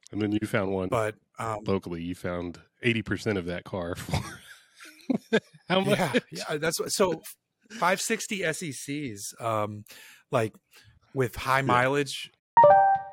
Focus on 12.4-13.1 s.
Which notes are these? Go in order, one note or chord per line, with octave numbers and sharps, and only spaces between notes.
A#5
D5
G5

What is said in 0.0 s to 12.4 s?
And then you found one But um, locally. You found eighty percent of that car for how much? yeah, yeah, that's what, so 560 SECs, um, like with high mileage.